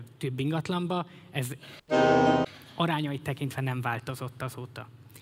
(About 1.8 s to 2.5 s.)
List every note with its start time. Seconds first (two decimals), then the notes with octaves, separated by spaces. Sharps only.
1.90 E2 C3 D#3 D#4
2.25 D#4